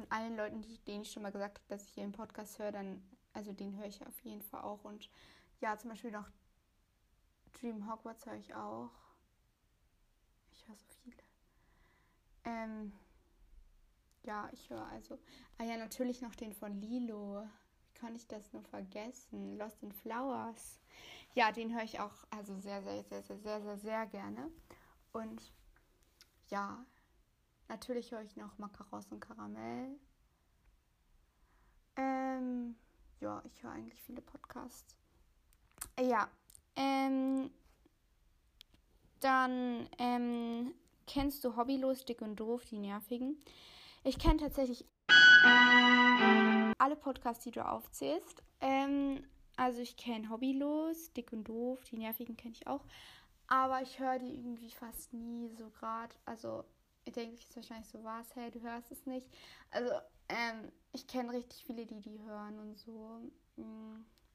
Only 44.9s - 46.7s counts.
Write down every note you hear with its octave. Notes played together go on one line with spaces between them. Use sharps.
F#6 G#6
B3 B5
A3 G4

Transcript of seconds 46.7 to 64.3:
alle Podcasts, die du aufzählst. Ähm, also ich kenne Hobbylos, Dick und Doof, die nervigen kenne ich auch. Aber ich höre die irgendwie fast nie so gerade. Also ich denke jetzt wahrscheinlich so, was, hey, du hörst es nicht. Also ähm, ich kenne richtig viele, die die hören und so. Mm,